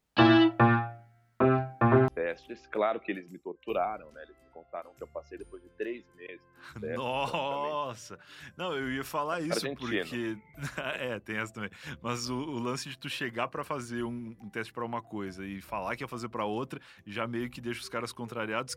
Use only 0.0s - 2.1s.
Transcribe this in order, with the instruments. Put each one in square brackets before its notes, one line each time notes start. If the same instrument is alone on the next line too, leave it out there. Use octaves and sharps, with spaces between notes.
[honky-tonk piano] A#2 [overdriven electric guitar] E4
[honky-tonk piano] A#2
C3
A#2
C3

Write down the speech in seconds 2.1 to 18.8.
testes. Claro que eles me torturaram, né? Eles me contaram que eu passei depois de três meses. Testes, Nossa! Não, eu ia falar isso porque. é, tem essa também. Mas o, o lance de tu chegar para fazer um, um teste para uma coisa e falar que ia fazer para outra, já meio que deixa os caras contrariados.